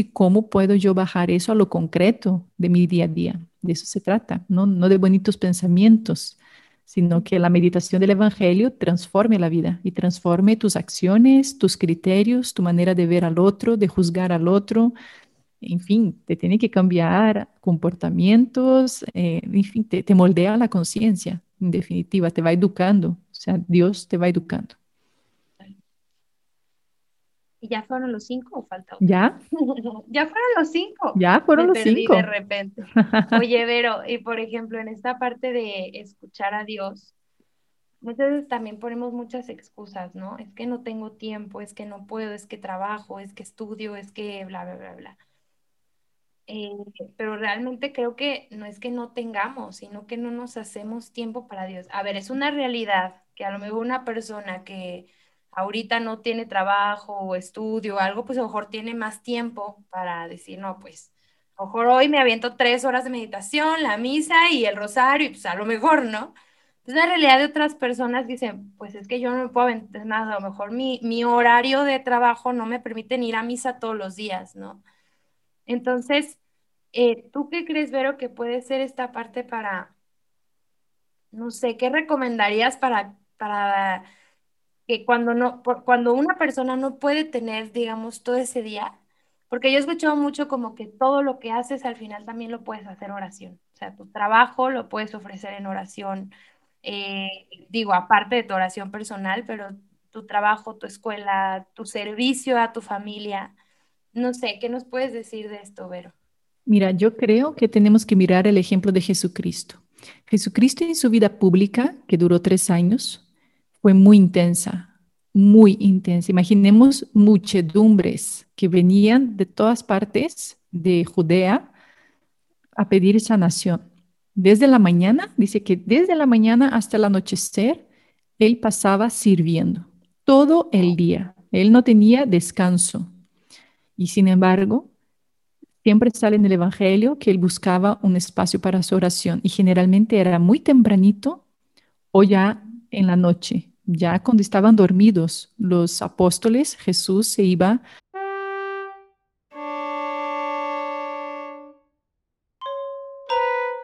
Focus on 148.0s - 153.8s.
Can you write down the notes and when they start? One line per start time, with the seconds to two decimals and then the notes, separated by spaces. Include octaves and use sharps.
148.15 G4
149.54 D4 C#5
152.61 C#5 C6
153.29 B4 C5 A#5 F7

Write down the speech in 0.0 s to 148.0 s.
cómo puedo yo bajar eso a lo concreto de mi día a día. De eso se trata, no, no de bonitos pensamientos, sino que la meditación del Evangelio transforme la vida y transforme tus acciones, tus criterios, tu manera de ver al otro, de juzgar al otro. En fin, te tiene que cambiar comportamientos, eh, en fin, te, te moldea la conciencia, en definitiva, te va educando, o sea, Dios te va educando. ¿Y ya fueron los cinco o falta uno? ¿Ya? ya fueron los cinco. Ya fueron los cinco. de repente. Oye, Vero, y por ejemplo, en esta parte de escuchar a Dios, muchas veces también ponemos muchas excusas, ¿no? Es que no tengo tiempo, es que no puedo, es que trabajo, es que estudio, es que bla, bla, bla, bla. Eh, pero realmente creo que no es que no tengamos, sino que no nos hacemos tiempo para Dios. A ver, es una realidad que a lo mejor una persona que ahorita no tiene trabajo o estudio o algo, pues a lo mejor tiene más tiempo para decir, no, pues a lo mejor hoy me aviento tres horas de meditación, la misa y el rosario, y pues a lo mejor, ¿no? Entonces la realidad de otras personas dicen, pues es que yo no me puedo aventar nada, a lo mejor mi, mi horario de trabajo no me permite ir a misa todos los días, ¿no? Entonces, eh, ¿tú qué crees, Vero, que puede ser esta parte para, no sé, qué recomendarías para, para que cuando, no, cuando una persona no puede tener, digamos, todo ese día, porque yo he escuchado mucho como que todo lo que haces al final también lo puedes hacer oración. O sea, tu trabajo lo puedes ofrecer en oración, eh, digo, aparte de tu oración personal, pero tu trabajo, tu escuela, tu servicio a tu familia. No sé, ¿qué nos puedes decir de esto, Vero? Mira, yo creo que tenemos que mirar el ejemplo de Jesucristo. Jesucristo en su vida pública, que duró tres años, fue muy intensa, muy intensa. Imaginemos muchedumbres que venían de todas partes de Judea a pedir sanación. Desde la mañana, dice que desde la mañana hasta el anochecer, él pasaba sirviendo todo el día. Él no tenía descanso. Y sin embargo, siempre sale en el Evangelio que él buscaba un espacio para su oración y generalmente era muy tempranito o ya en la noche, ya cuando estaban dormidos los apóstoles, Jesús se iba